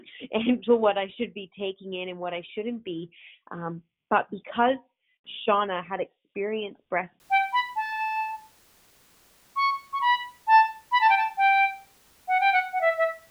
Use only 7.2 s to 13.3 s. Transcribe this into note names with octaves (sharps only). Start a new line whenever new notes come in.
G5
B5
A5
C#6
C#6
B5
A5
B5
A5
G5
A5
G5
F#5
G5
F#5
F#5
E5
E5